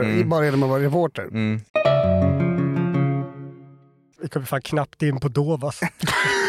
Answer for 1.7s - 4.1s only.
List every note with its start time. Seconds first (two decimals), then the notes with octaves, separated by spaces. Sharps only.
1.76 D#5
1.85 C#3 D5 E5
2.03 F#2
2.22 C#3
2.40 F3
2.58 C#3
2.76 F3
2.94 C#3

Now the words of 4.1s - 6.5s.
Vi kommer fan knappt in på Dovas.